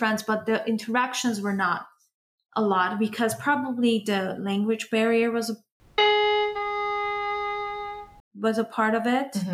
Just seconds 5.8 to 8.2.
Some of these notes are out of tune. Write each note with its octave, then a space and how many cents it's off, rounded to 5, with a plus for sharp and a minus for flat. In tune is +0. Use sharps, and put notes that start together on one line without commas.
G#4 +15
G#4 -15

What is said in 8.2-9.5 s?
was a part of it Mhm.